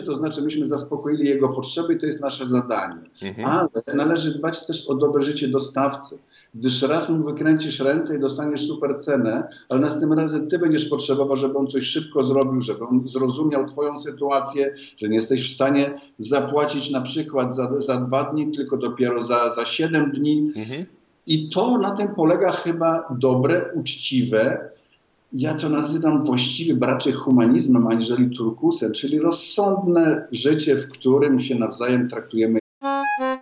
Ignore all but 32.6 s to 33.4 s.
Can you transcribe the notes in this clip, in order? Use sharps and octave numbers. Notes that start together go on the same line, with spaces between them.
C#4
G#5
C4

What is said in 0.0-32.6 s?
to znaczy myśmy zaspokoili jego potrzeby i to jest nasze zadanie. Mhm. Ale należy dbać też o dobre życie dostawcy, gdyż raz mu wykręcisz ręce i dostaniesz super cenę, ale następnym razem ty będziesz potrzebował, żeby on coś szybko zrobił, żeby on zrozumiał twoją sytuację, że nie jesteś w stanie zapłacić na przykład za, za dwa dni, tylko dopiero za, za siedem dni. Mhm. I to na tym polega chyba dobre, uczciwe, ja to nazywam właściwie raczej humanizmem aniżeli turkusem, czyli rozsądne życie, w którym się nawzajem traktujemy